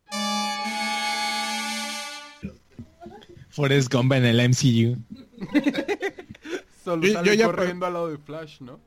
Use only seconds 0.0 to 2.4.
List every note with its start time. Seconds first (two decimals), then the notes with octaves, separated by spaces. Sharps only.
0.12 G#3 D5 G#5 C#7
0.65 A3 D4